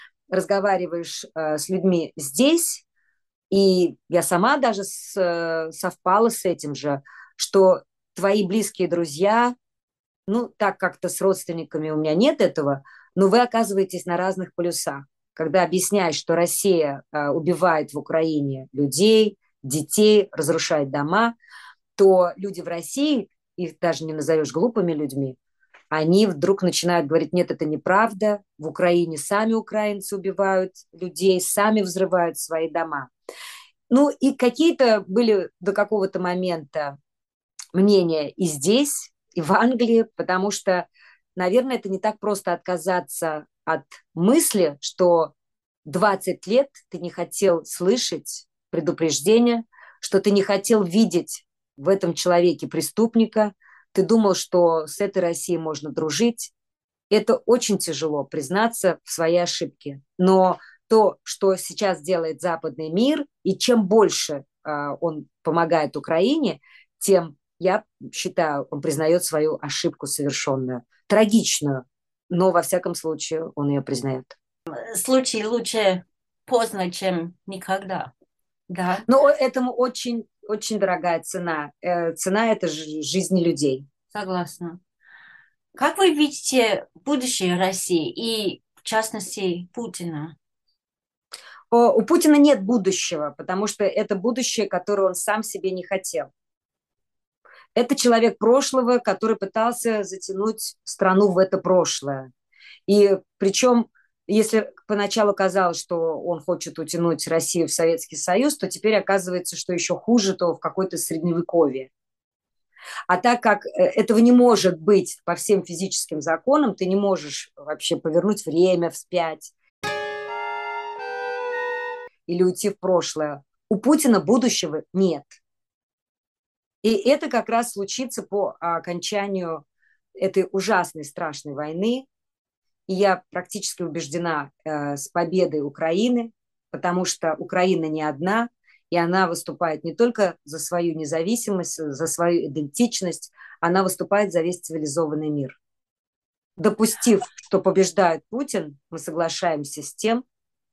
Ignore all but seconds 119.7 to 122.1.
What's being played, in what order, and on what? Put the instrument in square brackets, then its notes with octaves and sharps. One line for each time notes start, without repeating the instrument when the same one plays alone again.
[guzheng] G#4 D5 [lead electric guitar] C#5
[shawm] F5 [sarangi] A5 [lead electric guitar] A#5
[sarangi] B4 [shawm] G5 [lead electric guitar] A5
[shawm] A#5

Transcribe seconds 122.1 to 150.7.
или уйти в прошлое. У Путина будущего нет. И это как раз случится по окончанию этой ужасной, страшной войны. И я практически убеждена э, с победой Украины, потому что Украина не одна, и она выступает не только за свою независимость, за свою идентичность, она выступает за весь цивилизованный мир. Допустив, что побеждает Путин, мы соглашаемся с тем,